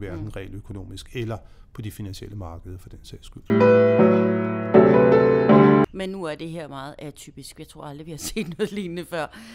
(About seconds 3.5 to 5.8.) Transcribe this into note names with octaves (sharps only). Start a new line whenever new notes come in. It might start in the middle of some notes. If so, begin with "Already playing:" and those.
Already playing: A2 G3
B4
A2 F#3
D2 C3 F#3 A4
B4
A4
D2 D3 G3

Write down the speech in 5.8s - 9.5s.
Men nu er det her meget atypisk. Jeg tror aldrig, vi har set noget lignende før.